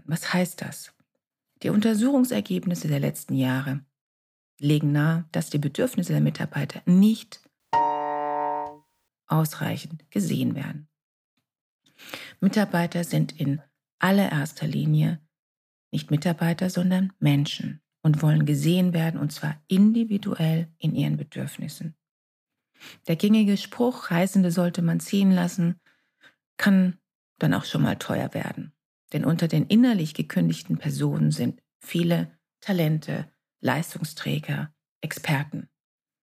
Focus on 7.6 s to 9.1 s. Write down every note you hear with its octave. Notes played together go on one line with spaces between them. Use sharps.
D3 A#5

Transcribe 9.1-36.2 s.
ausreichend gesehen werden. Mitarbeiter sind in allererster Linie nicht Mitarbeiter, sondern Menschen und wollen gesehen werden, und zwar individuell in ihren Bedürfnissen. Der gängige Spruch, Heißende sollte man ziehen lassen, kann dann auch schon mal teuer werden. Denn unter den innerlich gekündigten Personen sind viele Talente, Leistungsträger, Experten.